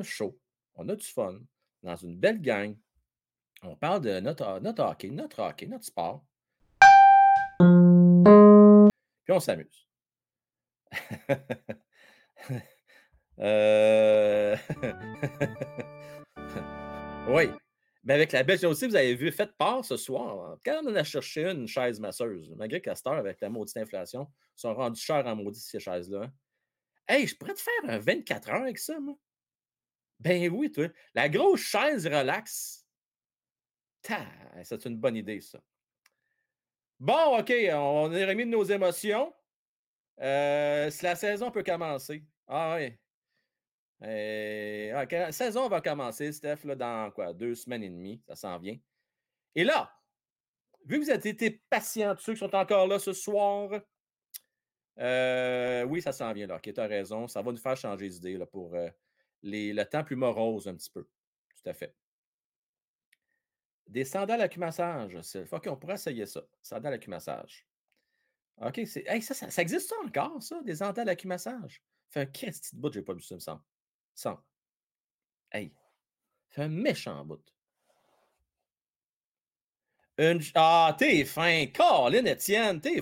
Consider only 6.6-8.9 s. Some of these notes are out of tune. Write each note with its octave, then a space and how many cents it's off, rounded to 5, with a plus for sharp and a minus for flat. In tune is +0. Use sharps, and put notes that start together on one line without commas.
G5 +5
F3 +15
G#3 +0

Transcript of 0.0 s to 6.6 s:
show. On a du fun. Dans une belle gang. On parle de notre, hockey, notre hockey, notre sport.